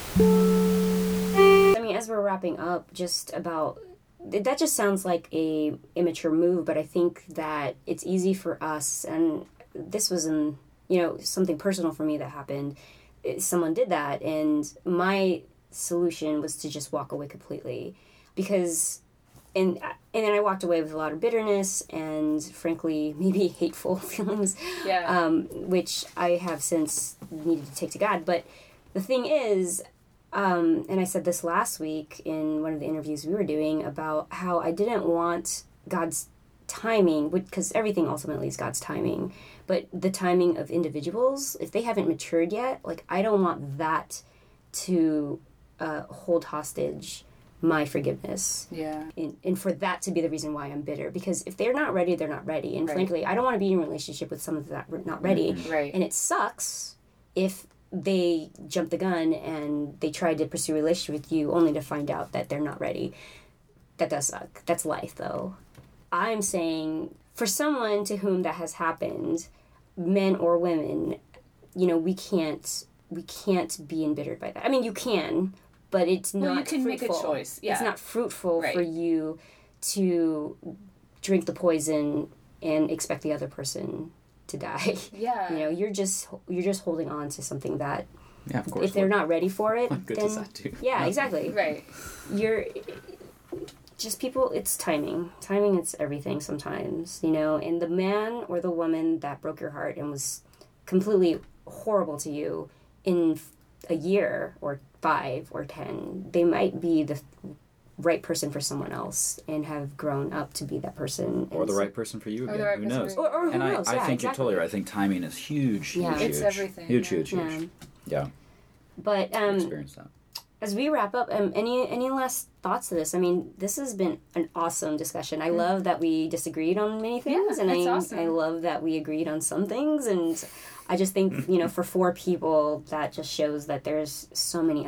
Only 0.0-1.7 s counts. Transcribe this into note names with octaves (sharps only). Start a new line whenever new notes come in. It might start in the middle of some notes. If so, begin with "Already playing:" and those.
F#3 A4
G4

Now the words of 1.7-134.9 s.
I mean, as we're wrapping up, just about that just sounds like a immature move, but I think that it's easy for us, and this was in you know something personal for me that happened. Someone did that, and my solution was to just walk away completely, because. And, and then I walked away with a lot of bitterness and, frankly, maybe hateful feelings yeah um, which I have since needed to take to God. But the thing is, um, and I said this last week in one of the interviews we were doing about how I didn't want God's timing, because everything ultimately is God's timing, but the timing of individuals, if they haven't matured yet, like I don't want that to uh, hold hostage my forgiveness yeah and, and for that to be the reason why I'm bitter. Because if they're not ready, they're not ready. And Right. frankly, I don't want to be in a relationship with someone that's not- not ready. Right. And it sucks if they jump the gun and they try to pursue a relationship with you only to find out that they're not ready. That does suck. That's life, though. I'm saying for someone to whom that has happened, men or women, you know, we can't we can't be embittered by that. I mean, you can, but it's Well, not. you can make a choice, yeah. It's not fruitful Right. for you to drink the poison and expect the other person to die. yeah You know, you're just you're just holding on to something that Yeah, of course. if they're not ready for it, What good then does yeah, Nothing. exactly. right You're just people. It's timing. Timing. It's everything. Sometimes you know, and the man or the woman that broke your heart and was completely horrible to you in a year or five or ten, they might be the right person for someone else and have grown up to be that person. Or the right person for you again. Right who knows? Or, or who and knows? I, yeah, I think exactly. you're totally right. I think timing is huge. Yeah. huge, It's huge. everything, Huge, yeah. huge, huge. Yeah. Yeah. But um, Experience that. As we wrap up, um, any any last thoughts to this? I mean, this has been an awesome discussion. I love that we disagreed on many things, Yeah, and I awesome. I love that we agreed on some things. And I just think you know, for four people, that just shows that there's so many